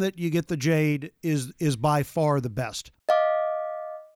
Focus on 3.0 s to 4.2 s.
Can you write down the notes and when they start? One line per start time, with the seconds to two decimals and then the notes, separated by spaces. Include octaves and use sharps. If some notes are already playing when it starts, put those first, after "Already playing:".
3.09 D#5 F5 D6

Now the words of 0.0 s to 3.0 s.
that you get the jade is is by far the best.